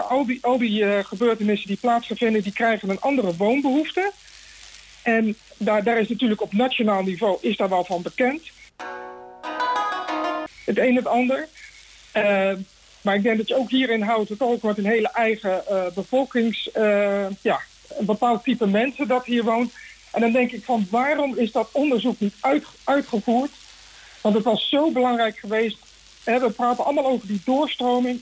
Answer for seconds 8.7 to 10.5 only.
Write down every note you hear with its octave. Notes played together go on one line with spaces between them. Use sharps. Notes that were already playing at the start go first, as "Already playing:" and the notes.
B2 F#3
C#3 F3 B3 D#4
B4
G#4
F#4
F3 B3 D#4 F4
F4